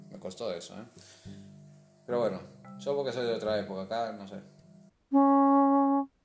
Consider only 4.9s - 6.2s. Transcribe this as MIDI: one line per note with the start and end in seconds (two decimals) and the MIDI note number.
5.12 5.99 61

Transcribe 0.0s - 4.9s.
Me costó eso, ¿eh? Pero bueno, yo porque soy de otra época, acá no sé.